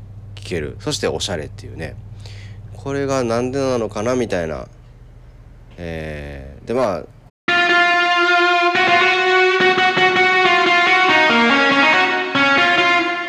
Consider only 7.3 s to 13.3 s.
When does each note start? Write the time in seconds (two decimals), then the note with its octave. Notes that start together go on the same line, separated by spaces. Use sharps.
7.49 F4
7.69 F4
8.76 F#4
8.88 F4
9.02 F#4
9.61 F#4
9.78 F#4
9.98 F#4
10.16 F#4
10.45 F4
10.66 F4
10.87 F#4
11.09 D#4
11.29 A#3
11.51 C#4
11.72 C#4
11.83 D#4
11.94 F#4
12.35 C#4
12.58 F4
12.78 F4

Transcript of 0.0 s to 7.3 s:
聴ける。そしておしゃれっていうね。これが何でなのかなみたいな、えー、でまあ